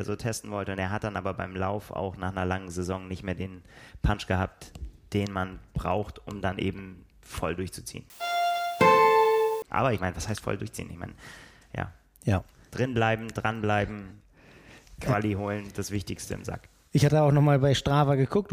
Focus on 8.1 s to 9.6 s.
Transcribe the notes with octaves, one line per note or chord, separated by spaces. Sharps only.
F5
A4 C5 A5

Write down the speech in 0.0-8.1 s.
so testen wollte und er hat dann aber beim Lauf auch nach einer langen Saison nicht mehr den Punch gehabt, den man braucht, um dann eben voll durchzuziehen.